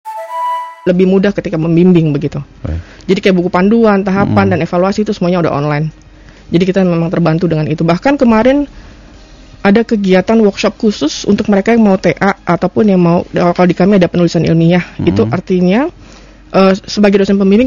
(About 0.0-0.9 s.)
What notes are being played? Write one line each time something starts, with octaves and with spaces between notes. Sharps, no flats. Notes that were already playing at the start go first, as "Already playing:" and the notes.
A5
E5
B5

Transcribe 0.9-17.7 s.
lebih mudah ketika membimbing begitu. Baik. Jadi kayak buku panduan, tahapan Hmm. dan evaluasi itu semuanya udah online. Jadi kita memang terbantu dengan itu. Bahkan kemarin ada kegiatan workshop khusus untuk mereka yang mau TA ataupun yang mau kalau di kami ada penulisan ilmiah. Hmm. Itu artinya eh, sebagai dosen pembimbing